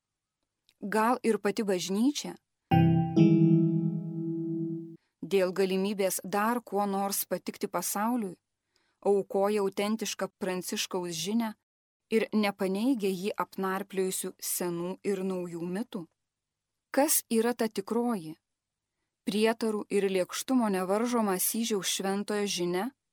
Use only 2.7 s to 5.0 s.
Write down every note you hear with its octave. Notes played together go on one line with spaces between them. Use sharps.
G2 C3 E3 G5
D#3 E3 G3 G#3 E4